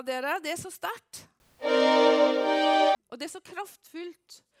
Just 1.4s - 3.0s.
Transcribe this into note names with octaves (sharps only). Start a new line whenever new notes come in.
C4 D#4 A#4 D5
D#4 G4 D5 G5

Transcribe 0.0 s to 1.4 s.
dere, det er så sterkt,